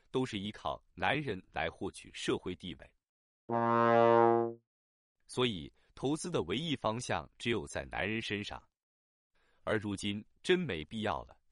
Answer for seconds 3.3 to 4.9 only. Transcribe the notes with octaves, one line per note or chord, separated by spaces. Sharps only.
A#2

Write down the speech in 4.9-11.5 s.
所以投资的唯一方向只有在男人身上。而如今真没必要了。